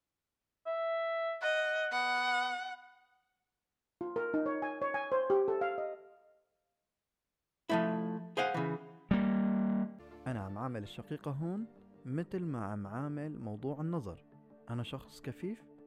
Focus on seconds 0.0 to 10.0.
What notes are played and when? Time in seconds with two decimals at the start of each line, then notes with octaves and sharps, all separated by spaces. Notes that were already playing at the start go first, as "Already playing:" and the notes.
0.66 E5
1.42 D#5 F#5
1.93 B3 F#5
4.01 F4
4.16 A#4
4.34 D#4
4.46 C#5
4.62 G#5
4.82 C#5
4.94 G#5
5.12 C5
5.30 G4
5.48 A4
5.61 F5
5.78 D#5
7.69 F3 A3 E4
8.37 G#4 C5 F5 F#5
8.54 C#3 E3
9.11 G3 A#3